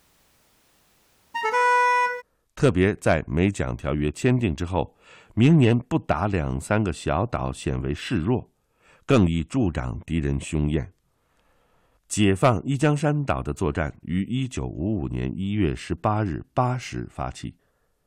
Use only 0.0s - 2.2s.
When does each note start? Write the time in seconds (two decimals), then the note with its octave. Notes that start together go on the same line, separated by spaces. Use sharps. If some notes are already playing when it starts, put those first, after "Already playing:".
1.35 A#5
1.44 A4
1.53 B4